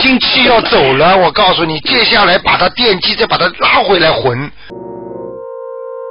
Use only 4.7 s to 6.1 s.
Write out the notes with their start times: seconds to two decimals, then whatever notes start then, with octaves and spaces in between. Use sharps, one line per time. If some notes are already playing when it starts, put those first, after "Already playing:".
Already playing: C2 A#2 F#3
5.06 A#4 C5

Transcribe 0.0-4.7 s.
经气要走了，我告诉你，接下来把他电击，再把他拉回来魂，